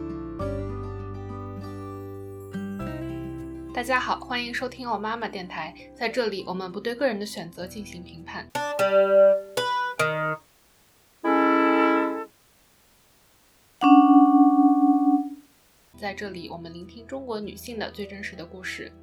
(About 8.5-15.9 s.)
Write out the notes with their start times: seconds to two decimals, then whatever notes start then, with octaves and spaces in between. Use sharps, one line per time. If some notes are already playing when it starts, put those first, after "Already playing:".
8.55 D4
8.79 G3
9.57 B4
9.99 D#3
11.25 G#3 C#4 E4 A4
13.81 C#4 D4 F#5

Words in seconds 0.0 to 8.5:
大家好，欢迎收听我妈妈电台。在这里，我们不对个人的选择进行评判。